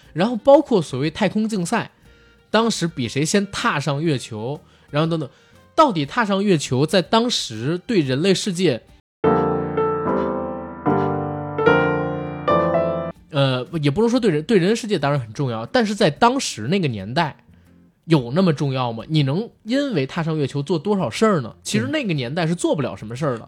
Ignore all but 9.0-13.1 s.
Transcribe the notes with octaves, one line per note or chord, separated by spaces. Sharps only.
F2 D3 G3 A#3 A4
A4
E2 E3 G3 C4
G2 D3 G3 A#3 D4
A4
F2 D3 A3 C4 A#4
F2 E3 A3 C4 D5
E5